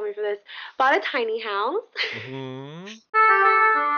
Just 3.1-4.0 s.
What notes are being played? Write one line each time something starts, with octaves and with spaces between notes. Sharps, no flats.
A4
G4
A4
A4
D4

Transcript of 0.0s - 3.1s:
me for this. Bought a tiny house because mm-hmm.